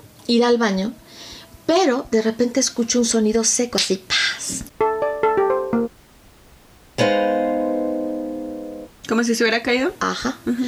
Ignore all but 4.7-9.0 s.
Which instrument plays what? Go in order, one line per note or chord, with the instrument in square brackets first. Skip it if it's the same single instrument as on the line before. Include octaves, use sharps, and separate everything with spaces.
[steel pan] A4
D5
A4
G4
C5
A#3
[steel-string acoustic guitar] G#3 B3 D#4 C5 F5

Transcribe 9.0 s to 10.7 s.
Como si se hubiera caído. Ajá.